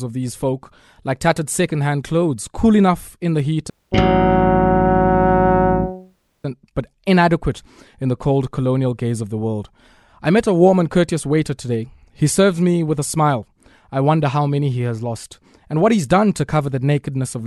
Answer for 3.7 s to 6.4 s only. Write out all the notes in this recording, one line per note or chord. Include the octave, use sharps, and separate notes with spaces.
A1 G2 F#3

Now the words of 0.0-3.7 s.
of these folk like tattered second-hand clothes, cool enough in the heat